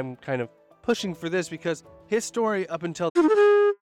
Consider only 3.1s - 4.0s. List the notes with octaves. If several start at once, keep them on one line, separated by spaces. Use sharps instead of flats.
F4
D#4
A4
G#4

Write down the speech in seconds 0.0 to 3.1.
I'm kind of pushing for this because his story up until